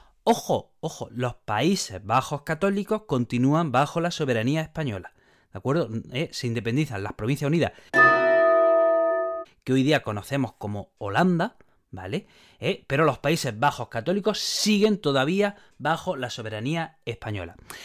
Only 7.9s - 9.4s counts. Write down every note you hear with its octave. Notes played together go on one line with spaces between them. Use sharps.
E4 F#4 A#4 D#6 A6